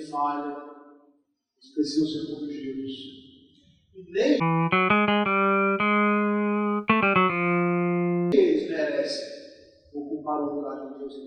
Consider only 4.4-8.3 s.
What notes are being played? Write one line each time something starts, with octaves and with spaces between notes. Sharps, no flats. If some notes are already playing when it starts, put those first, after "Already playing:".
Already playing: E3
F#3
G#3
G#3
G3
G#3
A3
G3
F#3
F3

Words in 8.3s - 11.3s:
eles merecem ocupar o lugar de Deus em